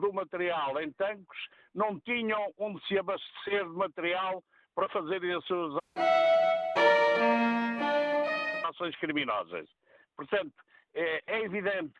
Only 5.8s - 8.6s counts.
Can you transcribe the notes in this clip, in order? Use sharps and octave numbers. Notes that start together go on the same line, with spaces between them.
E5 F#5
A#4 D5
A#3
D4 D5
D#5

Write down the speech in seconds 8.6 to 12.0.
ações criminosas. Portanto, é, é evidente